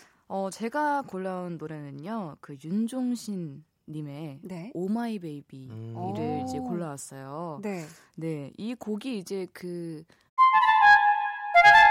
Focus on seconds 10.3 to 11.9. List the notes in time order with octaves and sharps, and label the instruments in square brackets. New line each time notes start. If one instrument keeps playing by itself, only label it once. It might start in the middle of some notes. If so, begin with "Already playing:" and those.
[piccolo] C6
A5
B5
A5
G#5
F5
G#5
A5